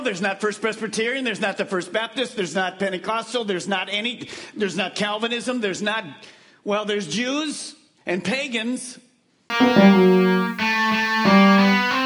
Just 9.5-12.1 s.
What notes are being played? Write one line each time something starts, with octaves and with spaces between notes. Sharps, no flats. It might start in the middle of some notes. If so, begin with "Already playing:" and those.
Already playing: A#3
B3
G3
F#3
A3
A3
G3 A#3
B3
C4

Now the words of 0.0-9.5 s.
There's not First Presbyterian. There's not the First Baptist. There's not Pentecostal. There's not any, there's not Calvinism. There's not, well, there's Jews and pagans.